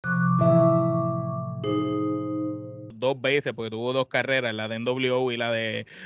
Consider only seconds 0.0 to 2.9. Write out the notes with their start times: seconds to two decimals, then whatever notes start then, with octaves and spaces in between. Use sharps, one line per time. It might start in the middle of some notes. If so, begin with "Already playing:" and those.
0.04 C3 F3 C#6 D6 F#6
0.39 A2 E3 E4 E5
1.64 D#4 G#4 C5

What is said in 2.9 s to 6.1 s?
dos veces, porque tuvo dos carreras, la de NWO y la de